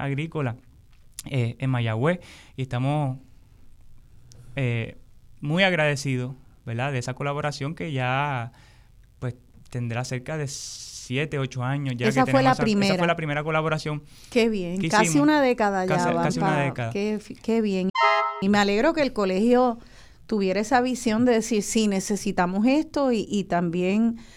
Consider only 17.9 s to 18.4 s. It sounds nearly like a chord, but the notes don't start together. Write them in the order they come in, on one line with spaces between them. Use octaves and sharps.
C6 A#5 E5 G#4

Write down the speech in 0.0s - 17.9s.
Agrícolas eh, en Mayagüez. Y estamos eh, muy agradecidos ¿verdad? de esa colaboración que ya pues tendrá cerca de siete, ocho años ya esa fue la primera esa fue la primera. colaboración qué bien casi una década ya casi, una década. Qué, qué bien.